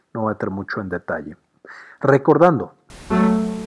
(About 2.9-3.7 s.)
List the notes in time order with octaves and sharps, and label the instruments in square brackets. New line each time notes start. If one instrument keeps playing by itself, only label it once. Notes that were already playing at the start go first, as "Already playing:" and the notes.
[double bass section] F#3 A3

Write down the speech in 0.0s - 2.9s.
no voy a meter mucho en detalle. Recordando,